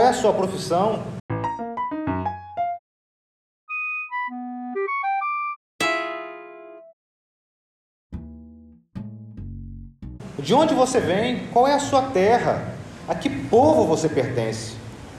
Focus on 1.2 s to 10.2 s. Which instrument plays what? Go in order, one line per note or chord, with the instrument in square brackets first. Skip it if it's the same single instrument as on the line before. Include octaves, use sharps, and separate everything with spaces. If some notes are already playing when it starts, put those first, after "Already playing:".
[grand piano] A1
A#5
A#3
B5
D#4
F#2
G#5
F5
[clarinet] D#6
B5
B3
G4
C#6
G5
D6
[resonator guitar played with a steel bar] E4 F4 G#4 [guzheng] E5
[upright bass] D#2 E3
A2 G#3
F#1
B1